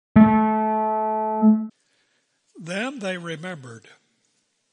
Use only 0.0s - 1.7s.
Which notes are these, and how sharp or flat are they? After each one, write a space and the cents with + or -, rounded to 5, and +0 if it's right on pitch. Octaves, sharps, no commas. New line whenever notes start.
A3 -20